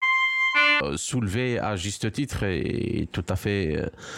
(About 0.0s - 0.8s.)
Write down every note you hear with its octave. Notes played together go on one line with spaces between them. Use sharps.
C6
D4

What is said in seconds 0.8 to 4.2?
soulevé à juste titre est, tout à fait,